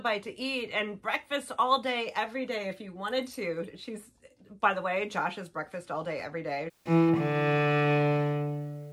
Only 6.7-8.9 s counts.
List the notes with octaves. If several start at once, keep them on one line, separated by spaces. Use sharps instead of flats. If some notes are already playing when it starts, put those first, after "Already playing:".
E3
D3